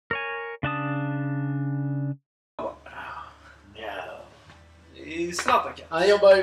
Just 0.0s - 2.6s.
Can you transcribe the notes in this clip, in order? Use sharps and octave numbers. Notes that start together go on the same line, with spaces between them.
A#4 C#5 G#5
C#3 D4 A5 D#6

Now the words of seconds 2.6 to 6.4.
bara. Det är Zlatan-katt. Han jobbar ju